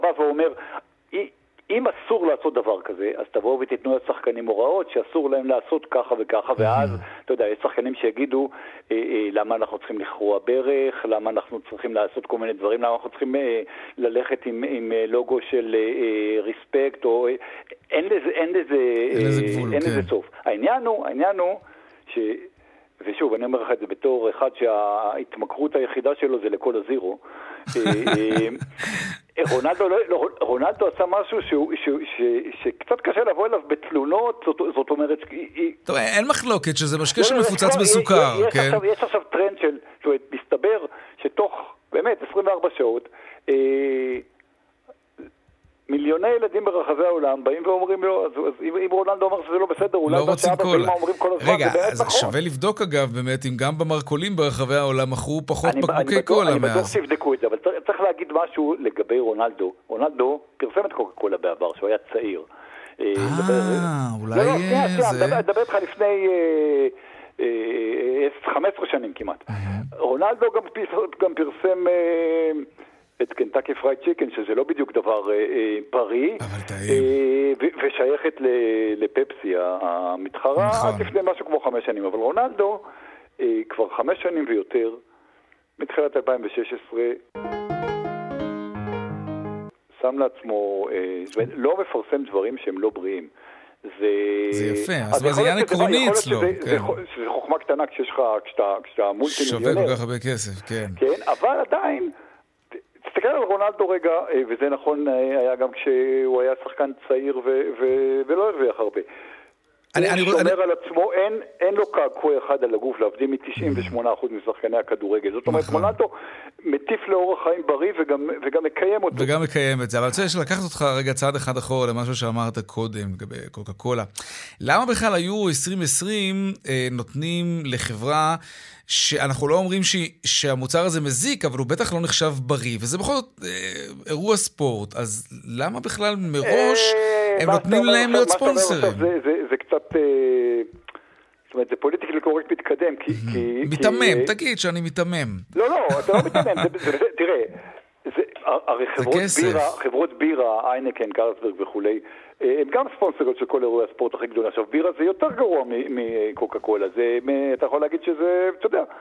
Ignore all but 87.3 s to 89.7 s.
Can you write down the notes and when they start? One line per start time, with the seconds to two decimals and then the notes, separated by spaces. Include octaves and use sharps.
87.35 G#3 A#4
87.44 F4
87.52 G#4
87.70 D#3 F4
87.82 A#4
87.88 G#4
88.04 G#3 F4
88.31 C#4
88.39 G#3 D#4
88.75 G#2
88.87 G#4
88.92 A#4
89.09 D#3
89.27 D#4
89.44 G#3 G#4